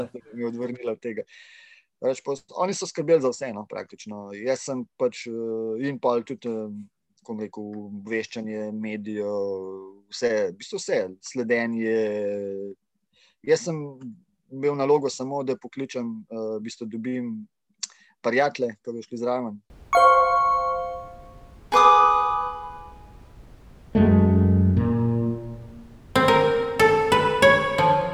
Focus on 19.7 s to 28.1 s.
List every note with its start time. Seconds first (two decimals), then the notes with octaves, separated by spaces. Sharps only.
19.93 C5 F5 C#6
21.72 G#4 B4 D6 D#6
23.95 F#2 G#3 A3
24.77 A#2
26.16 C4
26.28 A#4
26.79 A4
27.12 B4
27.42 C#5
27.78 F3